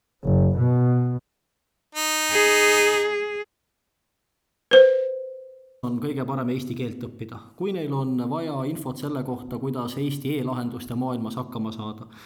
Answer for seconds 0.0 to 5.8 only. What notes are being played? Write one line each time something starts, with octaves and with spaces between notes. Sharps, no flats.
F#1
B2
D#4
G#4
B4 C5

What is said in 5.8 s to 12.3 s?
on kõige parem eesti keelt õppida, kui neil on vaja infot selle kohta, kuidas Eesti e-lahenduste maailmas hakkama saada,